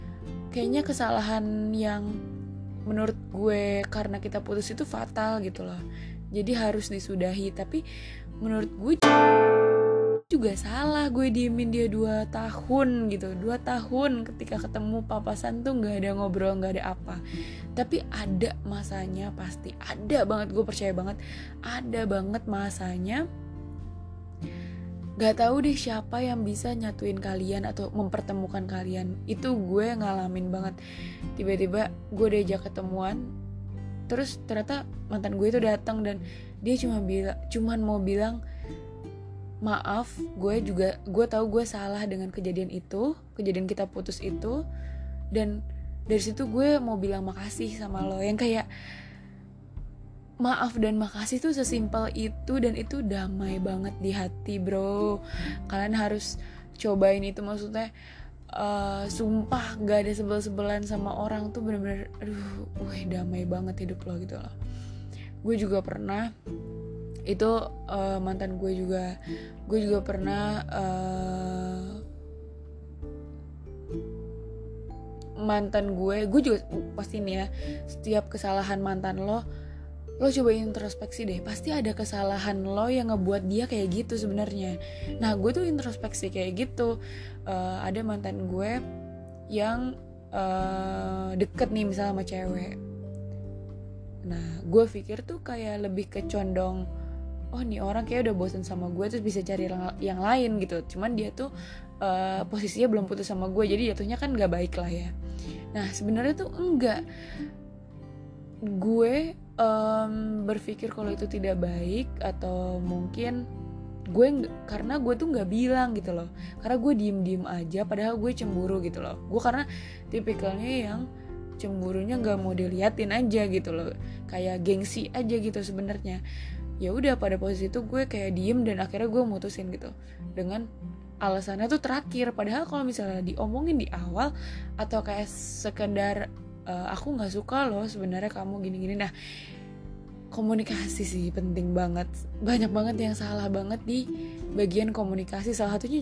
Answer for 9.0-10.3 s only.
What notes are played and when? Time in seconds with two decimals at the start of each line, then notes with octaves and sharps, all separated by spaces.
9.02 A#2 A3 C4 D4 A4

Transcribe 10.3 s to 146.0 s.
juga salah gue diemin dia dua tahun gitu. Dua tahun ketika ketemu papasan tuh nggak ada ngobrol nggak ada apa. Tapi ada masanya pasti ada banget gue percaya banget ada banget masanya. Gak tahu deh siapa yang bisa nyatuin kalian atau mempertemukan kalian. Itu gue ngalamin banget. Tiba-tiba gue diajak ketemuan Terus ternyata mantan gue itu datang dan dia cuma bilang cuman mau bilang maaf gue juga gue tahu gue salah dengan kejadian itu kejadian kita putus itu. Dan dari situ gue mau bilang makasih sama lo yang kayak maaf dan makasih tuh sesimpel itu dan itu damai banget di hati bro. Kalian harus cobain itu maksudnya uh, sumpah gak ada sebel-sebelan sama orang tuh bener-bener aduh wah damai banget hidup lo gitu loh. Gue juga pernah itu uh, mantan gue juga. Gue juga pernah uh, mantan gue gue juga pasti nih ya setiap kesalahan mantan lo lo coba introspeksi deh. Pasti ada kesalahan lo yang ngebuat dia kayak gitu sebenarnya. Nah gue tuh introspeksi kayak gitu. Uh, ada mantan gue yang uh, deket nih misalnya sama cewek. Nah gue pikir tuh kayak lebih ke condong oh nih orang kayak udah bosen sama gue terus bisa cari yang lain gitu. Cuman dia tuh uh, posisinya belum putus sama gue jadi jatuhnya kan gak baik lah ya. Nah sebenarnya tuh enggak. Gue um, berpikir kalau itu tidak baik atau mungkin gue karena gue tuh nggak bilang gitu loh. Karena gue diem diem aja padahal gue cemburu gitu loh. Gue karena tipikalnya yang cemburunya nggak mau diliatin aja gitu loh. Kayak gengsi aja gitu sebenarnya ya udah pada posisi itu gue kayak diem dan akhirnya gue mutusin gitu. Dengan alasannya tuh terakhir. Padahal kalau misalnya diomongin di awal atau kayak sekedar uh, aku nggak suka loh sebenarnya kamu gini-gini. Nah komunikasi sih penting banget. Banyak banget yang salah banget di bagian komunikasi. Salah satunya